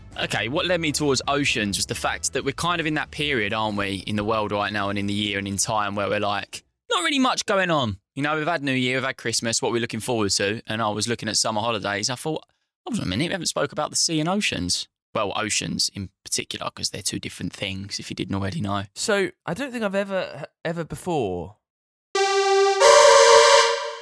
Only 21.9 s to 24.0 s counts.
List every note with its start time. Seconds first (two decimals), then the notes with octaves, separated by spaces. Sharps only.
22.15 G4
22.80 A#4 C#5 D5 B5 C6 G6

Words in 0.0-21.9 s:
Okay, what led me towards oceans was the fact that we're kind of in that period, aren't we, in the world right now and in the year and in time where we're like, not really much going on. You know, we've had New Year, we've had Christmas, what we're looking forward to. And I was looking at summer holidays. I thought, hold on a minute, we haven't spoke about the sea and oceans. Well, oceans in particular, because they're two different things, if you didn't already know. So I don't think I've ever, ever before